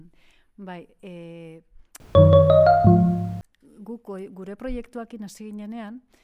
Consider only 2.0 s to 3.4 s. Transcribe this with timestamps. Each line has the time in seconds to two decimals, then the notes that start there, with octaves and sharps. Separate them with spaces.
2.15 F#2 D#3 C#5
2.33 C#5
2.50 D#5
2.66 F5
2.85 G#2 F3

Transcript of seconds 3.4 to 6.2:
guk gure proiektuakin hasi ginenean,